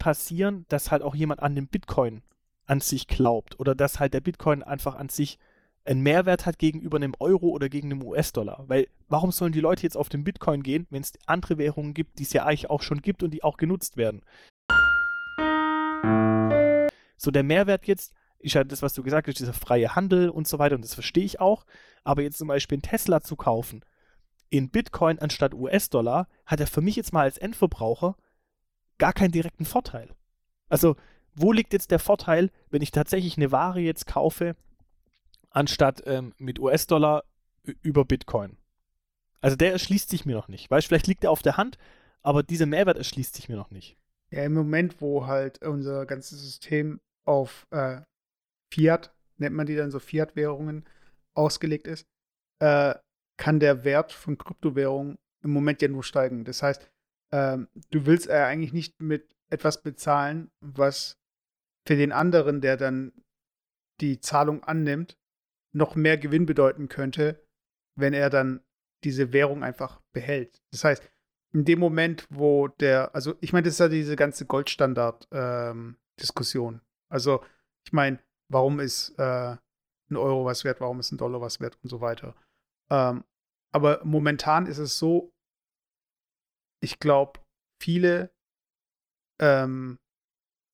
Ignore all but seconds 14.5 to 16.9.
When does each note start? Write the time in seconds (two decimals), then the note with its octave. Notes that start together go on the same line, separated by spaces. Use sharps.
14.70 F6
15.38 D#4
16.03 A2
16.50 D4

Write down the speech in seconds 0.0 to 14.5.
passieren, dass halt auch jemand an den Bitcoin an sich glaubt oder dass halt der Bitcoin einfach an sich einen Mehrwert hat gegenüber einem Euro oder gegen einem US-Dollar. Weil warum sollen die Leute jetzt auf den Bitcoin gehen, wenn es andere Währungen gibt, die es ja eigentlich auch schon gibt und die auch genutzt werden?